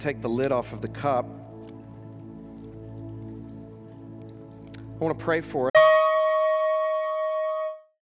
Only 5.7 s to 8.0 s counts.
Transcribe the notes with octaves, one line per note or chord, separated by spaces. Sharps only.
D#5 C#6